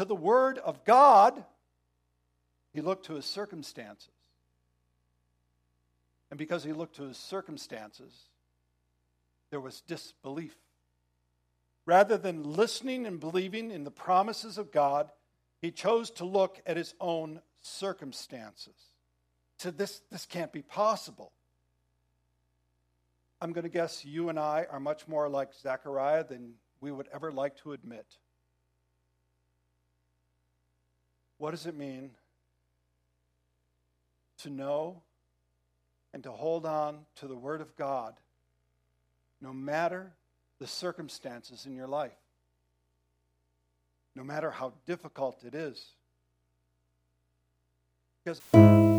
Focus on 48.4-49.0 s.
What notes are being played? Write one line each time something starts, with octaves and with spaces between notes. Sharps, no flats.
G#2 E4